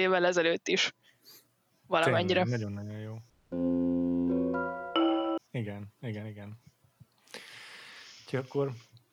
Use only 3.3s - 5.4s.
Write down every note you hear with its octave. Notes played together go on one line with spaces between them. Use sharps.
F2 C5
F#4 B4 C#5
F5 B5 F6
E4 C#5 D#5 G5